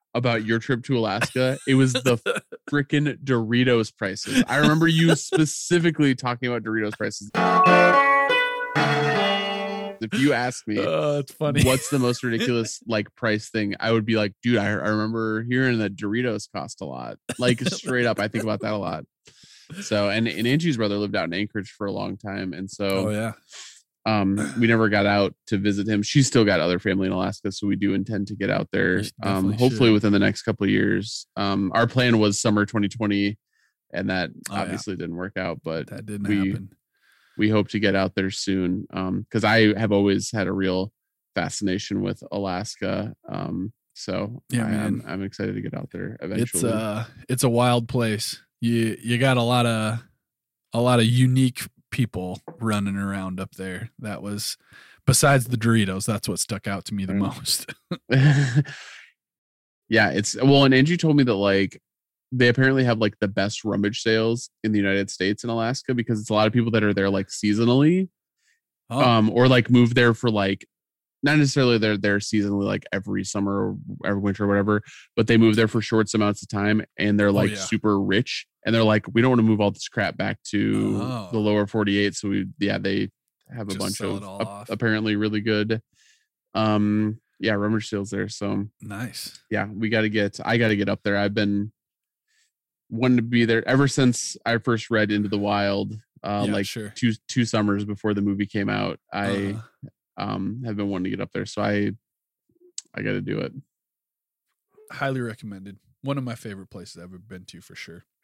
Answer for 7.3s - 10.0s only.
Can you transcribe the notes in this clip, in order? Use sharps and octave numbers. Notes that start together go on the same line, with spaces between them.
F2 A3
F3 A3 D4
C#4
B4
C#3 A3
G3 A3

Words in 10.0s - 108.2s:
If you asked me Oh, it's funny. what's the most ridiculous like price thing, I would be like, dude, I, I remember hearing that Doritos cost a lot. Like straight up, I think about that a lot. So, and, and Angie's brother lived out in Anchorage for a long time. And so Oh yeah. Um, we never got out to visit him. She's still got other family in Alaska, so we do intend to get out there. Um, hopefully should. within the next couple of years. Um, our plan was summer 2020, and that Oh, yeah. obviously didn't work out. But That didn't we- happen. we hope to get out there soon because I have always had a real fascination with Alaska. Um, so Yeah, I am, man. I'm excited to get out there eventually. It's uh it's a wild place. You you got a lot of a lot of unique people running around up there. That was besides the Doritos, that's what stuck out to me the Mm. most. yeah, it's well, and Angie told me that like they apparently have like the best rummage sales in the United States in Alaska because it's a lot of people that are there like seasonally, Oh, um, or like move there for like not necessarily they're there seasonally like every summer or every winter or whatever, but they move there for short amounts of time and they're like Oh, yeah. super rich and they're like we don't want to move all this crap back to Oh. the lower 48 so we yeah they have a Just bunch of it all ap- off. apparently really good um yeah rummage sales there so nice. yeah, we got to get. I got to get up there. I've been wanting to be there ever since I first read Into the Wild, uh, yeah, like sure. two two summers before the movie came out. I Uh, um have been wanting to get up there, so I I got to do it. highly recommended. One of my favorite places I've ever been to for sure.